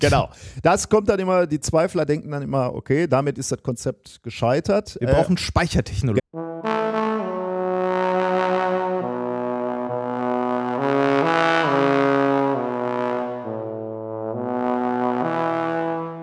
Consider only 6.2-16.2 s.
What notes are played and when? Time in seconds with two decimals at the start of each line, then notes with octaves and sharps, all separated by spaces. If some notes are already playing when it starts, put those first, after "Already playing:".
6.34 E3
6.64 A3
6.93 A3
7.23 F#3
9.01 B2
9.89 B2
10.78 C#3
11.23 E3
11.67 C#3
12.56 B2
13.45 A2
14.34 B2
15.23 E3